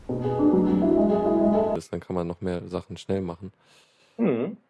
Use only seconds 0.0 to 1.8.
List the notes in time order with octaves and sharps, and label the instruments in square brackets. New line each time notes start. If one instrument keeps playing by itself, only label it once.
[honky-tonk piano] B2
G#4
D4
F#3
F#3
E4
G#3
G#4
E4
G#3
A4